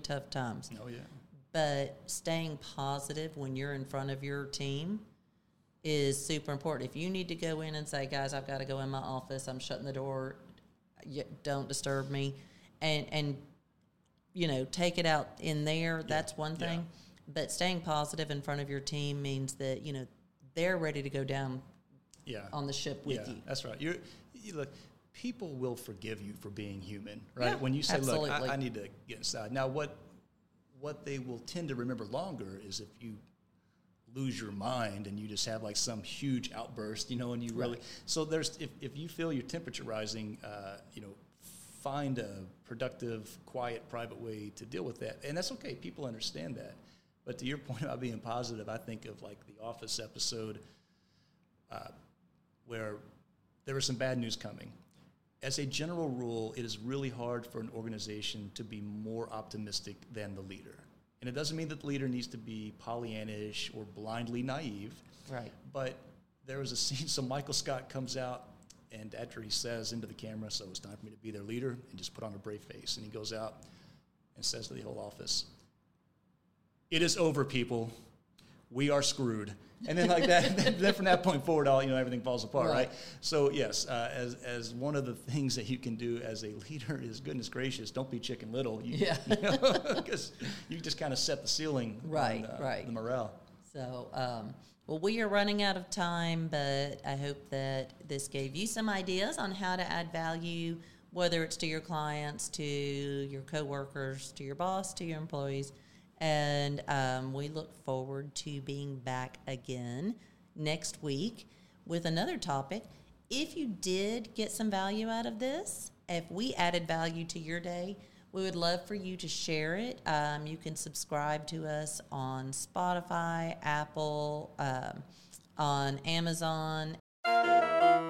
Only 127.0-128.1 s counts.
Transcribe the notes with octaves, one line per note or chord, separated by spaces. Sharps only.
A#3 F4 F5
E2 F4 F5
E3 E4 E5
E3 F4 F5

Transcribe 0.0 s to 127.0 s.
tough times Oh yeah. but staying positive when you're in front of your team is super important. If you need to go in and say, "Guys, I've got to go in my office. I'm shutting the door. Don't disturb me," and and you know, take it out in there. That's one yeah. thing. But staying positive in front of your team means that you know they're ready to go down Yeah. on the ship with yeah, you. That's right. You're you look. People will forgive you for being human, right? Yeah, when you say, "Look. I, I need to get inside." Now, what what they will tend to remember longer is if you lose your mind and you just have like some huge outburst, you know, and you really. So there's if if you feel your temperature rising, uh, you know, find a productive, quiet, private way to deal with that, and that's okay. People understand that. But to your point about being positive, I think of like the Office episode where there was some bad news coming. As a general rule, it is really hard for an organization to be more optimistic than the leader. And it doesn't mean that the leader needs to be Pollyannish or blindly naive. Right. But there was a scene, so Michael Scott comes out, and after he says into the camera, so it's time for me to be their leader, and just put on a brave face. And he goes out and says to the whole office, It is over, people. We are screwed. And then like that, then from that point forward, all you know, everything falls apart, right? Right. So yes, uh, as as one of the things that you can do as a leader is goodness gracious, don't be chicken little. You, Yeah. because you just kind of set the ceiling, Right, on, uh, right. the morale. So, um, well, we are running out of time, but I hope that this gave you some ideas on how to add value, whether it's to your clients, to your coworkers, to your boss, to your employees. And um, we look forward to being back again next week with another topic. If you did get some value out of this, if we added value to your day, we would love for you to share it. Um, you can subscribe to us on Spotify, Apple, um, on Amazon,